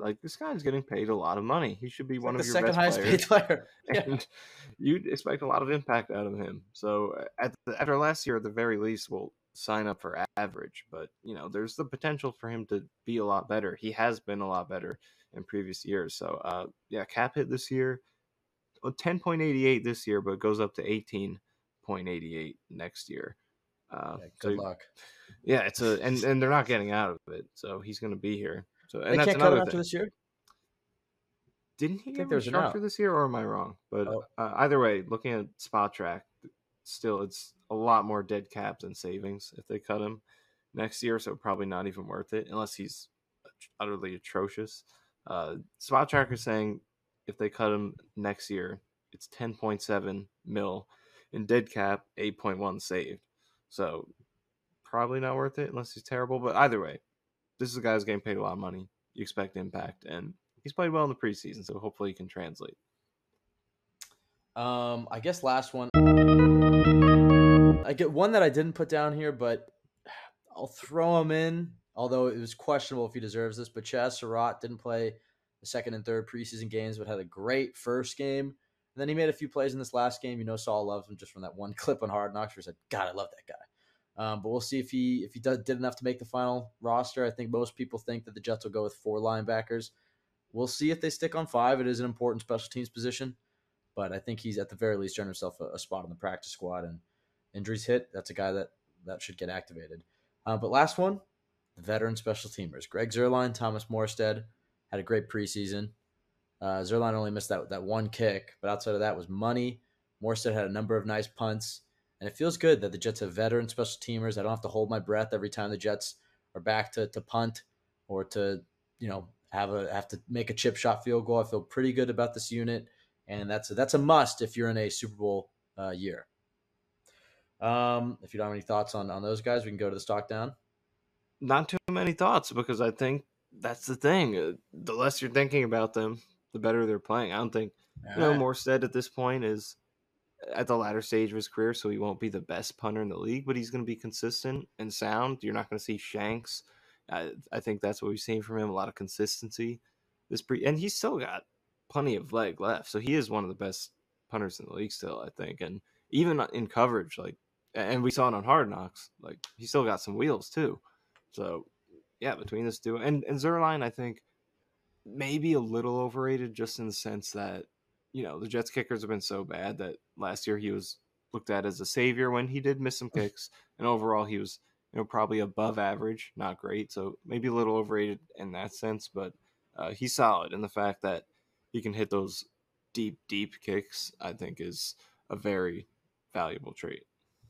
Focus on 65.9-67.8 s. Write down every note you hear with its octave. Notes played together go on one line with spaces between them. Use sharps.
D#2 D#3 E5
E5
D#5
D#5
B4
D#5
D#5
D#2 D#3 E5
C#5
D#5
C#5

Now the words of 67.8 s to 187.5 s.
I get one that I didn't put down here, but I'll throw him in. Although it was questionable if he deserves this, but Chaz Surratt didn't play the second and third preseason games, but had a great first game And then he made a few plays in this last game. You know, Saleh loves him just from that one clip on Hard Knocks where he said, God, I love that guy. Um, but we'll see if he if he does, did enough to make the final roster. I think most people think that the Jets will go with four linebackers. We'll see if they stick on five. It is an important special teams position, but I think he's at the very least earned himself a, a spot on the practice squad. And injuries hit, that's a guy that that should get activated. Uh, but last one, the veteran special teamers, Greg Zuerlein, Thomas Morstead had a great preseason. Uh, Zuerlein only missed that that one kick, but outside of that was money. Morstead had a number of nice punts. And it feels good that the Jets have veteran special teamers. I don't have to hold my breath every time the Jets are back to, to punt or to, you know, have a have to make a chip shot field goal. I feel pretty good about this unit, and that's a, that's a must if you're in a Super Bowl uh, year. Um, if you don't have any thoughts on on those guys, we can go to the stock down. Not too many thoughts because I think that's the thing. Uh, the less you're thinking about them, the better they're playing. I don't think All you know right. Morstead at this point is at the latter stage of his career, so he won't be the best punter in the league, but he's going to be consistent and sound. You're not going to see shanks. I, I think that's what we've seen from him a lot of consistency. This pre and he's still got plenty of leg left, so he is one of the best punters in the league still. I think, and even in coverage, like, and we saw it on Hard Knocks, like he still got some wheels too. So, yeah, between this duo and and Zuerlein, I think maybe a little overrated, just in the sense that you know, the Jets kickers have been so bad that last year he was looked at as a savior when he did miss some kicks, and overall he was, you know, probably above average, not great. So maybe a little overrated in that sense, but uh, he's solid. And the fact that he can hit those deep, deep kicks, I think, is a very valuable trait.